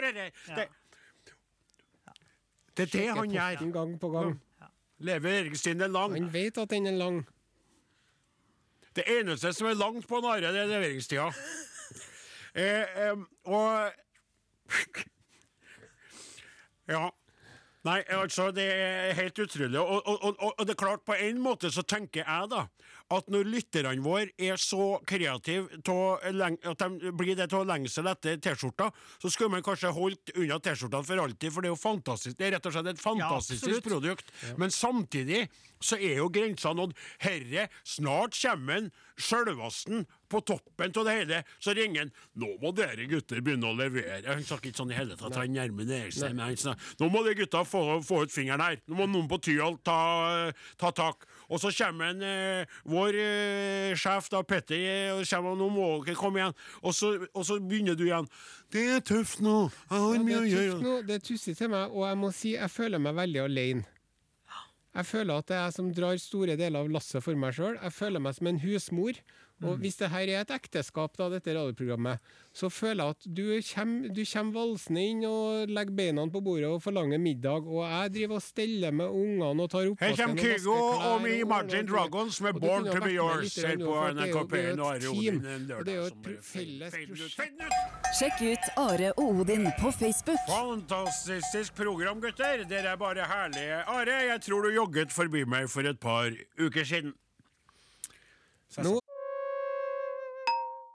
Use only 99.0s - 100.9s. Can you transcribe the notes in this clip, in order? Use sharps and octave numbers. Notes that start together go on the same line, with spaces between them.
C5 C#5
A#5